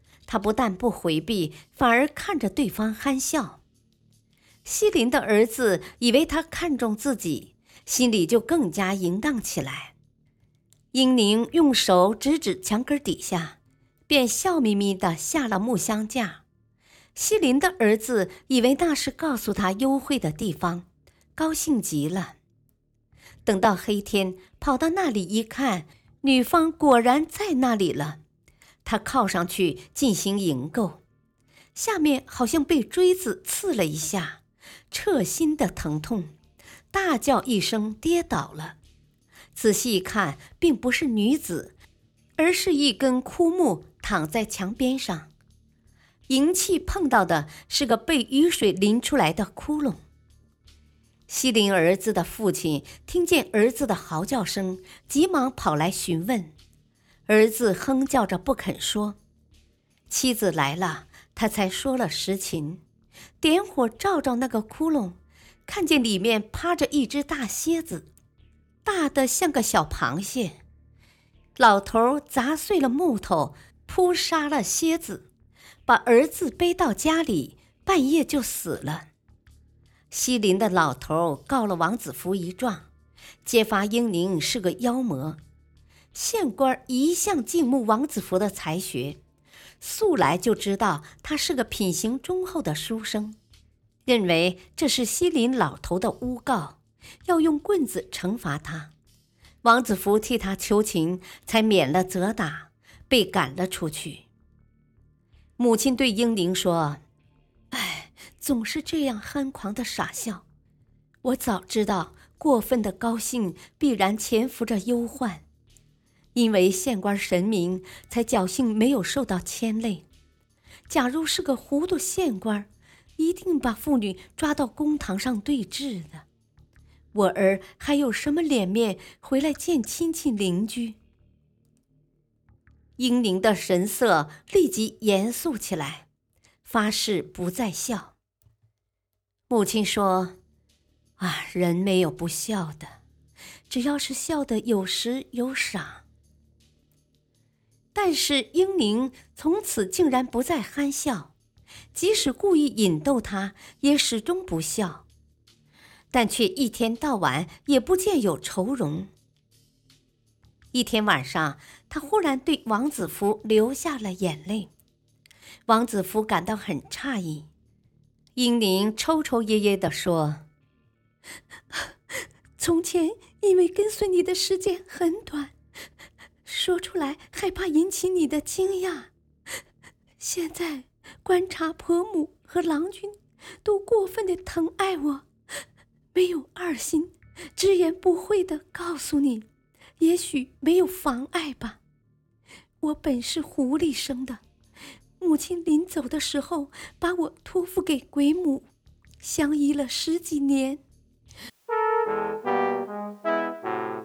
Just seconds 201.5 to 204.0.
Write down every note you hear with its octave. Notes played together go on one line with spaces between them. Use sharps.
A4 A#4
E2 G#3 A4
B2 G3 A#3 B3 G4
G#3
G#3 B3 E4
A2 C3 F#4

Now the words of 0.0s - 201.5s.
他不但不回避，反而看着对方憨笑。西林的儿子以为他看中自己，心里就更加淫荡起来。英宁用手指指墙根底下，便笑眯眯地下了木箱架。西林的儿子以为那是告诉他幽会的地方，高兴极了。等到黑天，跑到那里一看，女方果然在那里了。他靠上去进行营购，下面好像被锥子刺了一下，彻心的疼痛，大叫一声跌倒了。仔细一看，并不是女子，而是一根枯木躺在墙边上。银器碰到的是个被雨水淋出来的窟窿。西林儿子的父亲听见儿子的嚎叫声，急忙跑来询问。儿子哼叫着不肯说，妻子来了，他才说了实情。点火照照那个窟窿，看见里面趴着一只大蝎子，大的像个小螃蟹。老头砸碎了木头，扑杀了蝎子，把儿子背到家里，半夜就死了。西林的老头告了王子福一状，揭发英宁是个妖魔。县官一向敬慕王子服的才学，素来就知道他是个品行忠厚的书生，认为这是西林老头的诬告，要用棍子惩罚他。王子服替他求情，才免了责打，被赶了出去。母亲对英宁说：“哎，总是这样憨狂的傻笑。我早知道，过分的高兴必然潜伏着忧患。因为县官神明，才侥幸没有受到牵累。假如是个糊涂县官，一定把妇女抓到公堂上对质的。我儿还有什么脸面回来见亲戚邻居？”英宁的神色立即严肃起来，发誓不再笑。母亲说：“啊，人没有不笑的，只要是笑的有时有赏。”但是英宁从此竟然不再憨笑，即使故意引逗他，也始终不笑，但却一天到晚也不见有愁容。一天晚上，他忽然对王子服流下了眼泪。王子服感到很诧异。英宁抽抽噎噎地说：“从前因为跟随你的时间很短，说出来害怕引起你的惊讶。现在观察婆母和郎君都过分的疼爱我，没有二心，直言不讳的告诉你。”也许没有妨碍吧。我本是狐狸生的，母亲临走的时候把我托付给鬼母，相依了十几年，